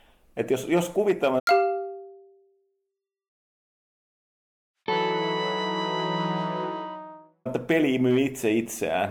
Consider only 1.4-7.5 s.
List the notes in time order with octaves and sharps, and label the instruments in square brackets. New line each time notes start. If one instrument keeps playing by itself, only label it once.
[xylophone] G4 F5 F6
[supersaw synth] E3 F#3 [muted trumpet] D#4 [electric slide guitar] A4 [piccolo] B5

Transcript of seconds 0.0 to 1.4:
että jos, jos kuvitellaan,